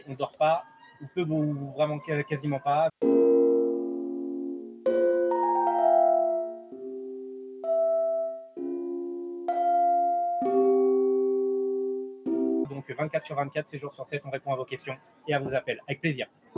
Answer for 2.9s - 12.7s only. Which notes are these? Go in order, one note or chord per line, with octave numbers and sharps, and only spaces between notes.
A#3 C#4 F4 G#4 A#4
A#3 F4 G#4 C5
A#5
G#5
G5
F5
E5
C4 G4
E5
C#4 F4 G#4
F5
C4 G4
C4 E4 G4